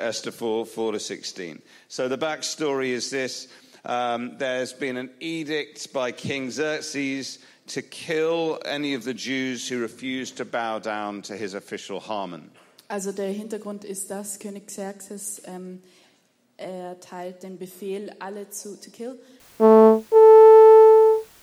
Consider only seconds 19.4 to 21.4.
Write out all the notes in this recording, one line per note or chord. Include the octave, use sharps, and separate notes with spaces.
A3
A4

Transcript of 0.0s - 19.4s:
Esther 4, 4 to 16. So the backstory is this. Um, there's been an edict by King Xerxes to kill any of the Jews who refuse to bow down to his official Haman. Also der Hintergrund ist das, König Xerxes ähm, erteilt den Befehl, alle zu, to kill,